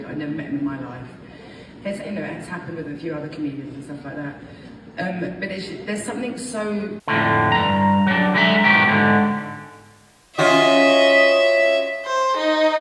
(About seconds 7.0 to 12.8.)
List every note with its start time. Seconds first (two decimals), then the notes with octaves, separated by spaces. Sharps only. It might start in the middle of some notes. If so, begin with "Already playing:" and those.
7.08 F2 A2 D3
7.52 G2 A#5
8.07 F#3 D4
8.34 D3 F#3 G#3 D5 E5 A#5
8.64 G#2 B2 D#3 F#3 G4
8.88 G#2 D3
10.38 C#4 F4 F#4 D#5 E5
12.05 C5
12.37 D#4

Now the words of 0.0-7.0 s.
I never met him in my life. There's, you know, it's happened with a few other comedians and stuff like that. Um, but there's, something so